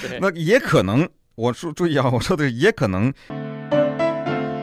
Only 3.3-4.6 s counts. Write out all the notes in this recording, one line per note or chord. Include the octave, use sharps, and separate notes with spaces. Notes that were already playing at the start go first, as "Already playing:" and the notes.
Already playing: D3 A3 C4
D3 A3 C4 D4 D5
E4 E5
D3 A3 C4 F4 F5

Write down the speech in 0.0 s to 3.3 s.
那也可能，我说注意啊，我说的也可能，